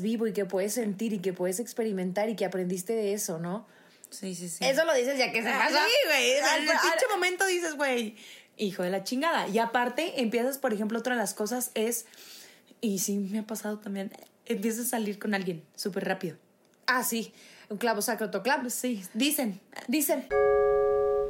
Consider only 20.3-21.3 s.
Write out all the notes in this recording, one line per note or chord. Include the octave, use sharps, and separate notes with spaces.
G#4 C#5 F#5 D6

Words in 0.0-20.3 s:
vivo y que puedes sentir y que puedes experimentar y que aprendiste de eso, ¿no? Sí, sí, sí. Eso lo dices ya que se. Sí, güey. El pinche momento dices, güey, hijo de la chingada. Y aparte, empiezas, por ejemplo, otra de las cosas es, y sí me ha pasado también, empiezas a salir con alguien súper rápido. Ah, sí. Un clavo saca otro clavo. Sí, dicen. Dicen.